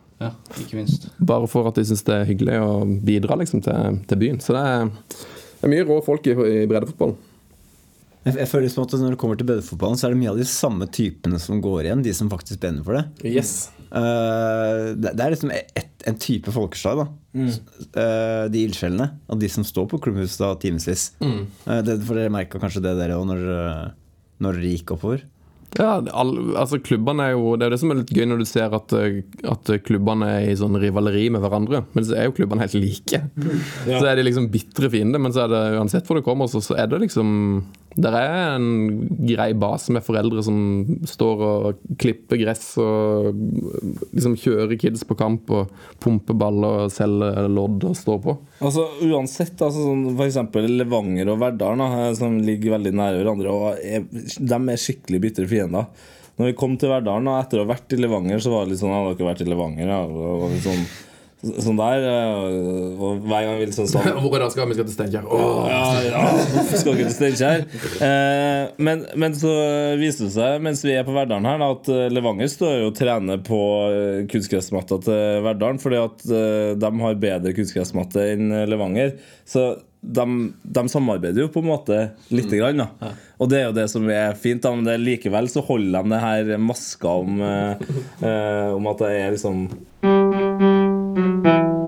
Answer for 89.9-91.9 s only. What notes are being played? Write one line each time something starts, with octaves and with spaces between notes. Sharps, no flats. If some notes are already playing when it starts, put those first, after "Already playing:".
G3
G3
G3
F#3
E3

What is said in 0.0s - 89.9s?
Ja, ikke minst. Bare for at de syns det er hyggelig å bidra liksom, til, til byen. Så det er, det er mye rå folk i, i breddefotballen. Jeg, jeg føler som at Når det kommer til breddefotballen, så er det mye av de samme typene som går igjen. De som faktisk brenner for det. Yes. Uh, det, det er liksom et, en type folkeslag. da Eh, De ildsjelene. Og de som står på klubbhuset da timevis. Eh, det- for dere merka kanskje det dere òg når, når dere gikk oppover? Ja, all, altså klubbene er jo Det er det som er litt gøy når du ser at, eh, at klubbene er i sånn rivaleri med hverandre. Men så er jo klubbene helt like. Så er de liksom bitre fiender, men så er det uansett hvor det kommer, så, så er det liksom Der er en grei base med foreldre som står og klipper gress og liksom kjører kids på kamp og pumper baller og selger lodd og står på. Altså Uansett, altså, sånn, eksempel Levanger og Verdal, eh, som ligger veldig nære hverandre, og er, de er skikkelig bitre fiender. Når vi kom til Verdal, etter å ha vært i Levanger, så var det litt sånn Har dere vært i Levanger? Ja, og, og og, sånn, sånn der. eh, Og hver gang vi liksom sånn er det skal vi? skal til Steinkjer. Åh. ja, ja, hvorfor skal ikke til Steinkjer? Eh, men, men så viste det seg, mens vi er på Verdalen her, at eh, Levanger står jo og trener på kunstgressmatta til Verdalen, fordi at de har bedre kunstgressmatte enn Levanger. Så de, de samarbeider jo på en måte lite grann. Da. Og det er jo det som er fint, da, men det, likevel så holder de det her maska om, eh, om at det er liksom